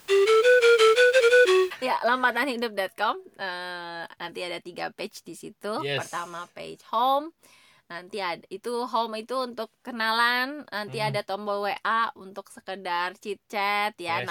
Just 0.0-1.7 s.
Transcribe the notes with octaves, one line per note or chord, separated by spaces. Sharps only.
G4
A4
B4
A#4
A4
B4
C5
A#4
B4
F#4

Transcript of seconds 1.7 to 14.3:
ya, lompatanhidup.com. Eh, nanti ada tiga page di situ. Yes. Pertama page home. Nanti ada itu home itu untuk kenalan. Nanti Mhm. ada tombol WA untuk sekedar chit chat ya, Yes.